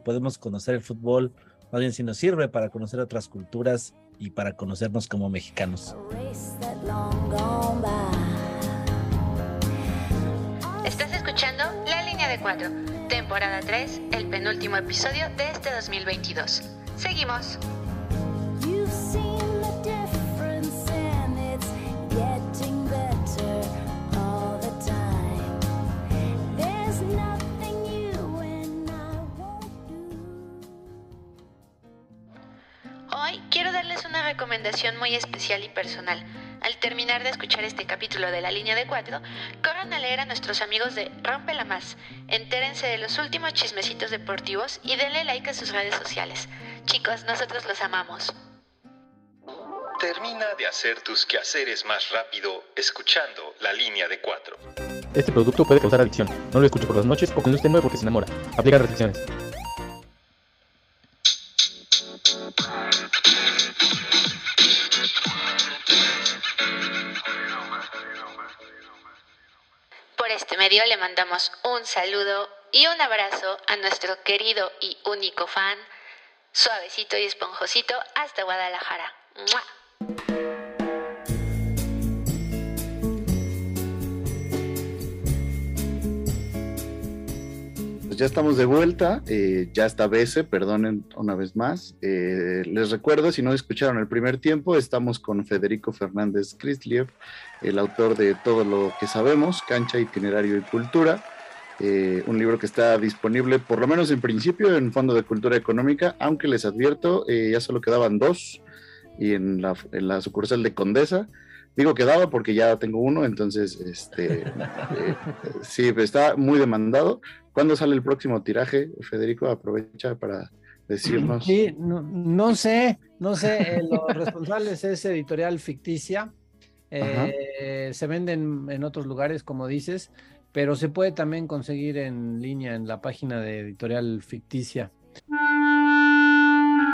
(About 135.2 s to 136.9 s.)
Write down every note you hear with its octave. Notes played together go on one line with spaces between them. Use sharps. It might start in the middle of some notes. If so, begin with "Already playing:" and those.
D4
C#4